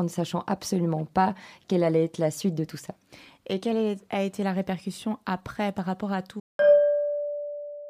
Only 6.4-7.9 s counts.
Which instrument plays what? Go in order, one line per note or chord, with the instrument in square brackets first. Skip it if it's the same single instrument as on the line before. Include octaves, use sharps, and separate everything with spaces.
[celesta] D5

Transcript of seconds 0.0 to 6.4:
ne sachant absolument pas quelle allait être la suite de tout ça. Et quelle a été la répercussion après par rapport à tous